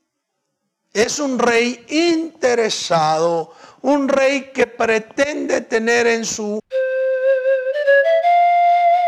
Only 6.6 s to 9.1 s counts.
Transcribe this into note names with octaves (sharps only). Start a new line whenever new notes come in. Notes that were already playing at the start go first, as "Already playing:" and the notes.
C5
D5
C#5
E5
F5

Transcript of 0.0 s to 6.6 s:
Es un rey interesado, un rey que pretende tener en